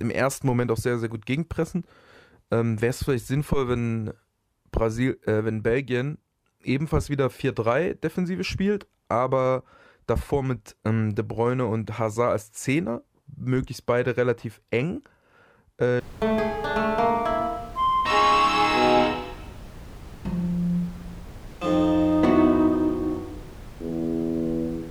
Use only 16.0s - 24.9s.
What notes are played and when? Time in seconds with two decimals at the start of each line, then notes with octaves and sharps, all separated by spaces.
16.22 A3
16.38 G#4
16.64 D4
16.76 A3
16.98 A#3
17.25 E4
17.76 C6
18.06 D#4 F4 G#4 C#6 E6
18.73 B2 G#5
20.25 F3
21.62 F2 F3 D#4
22.23 B3 E4 F#4
23.80 E2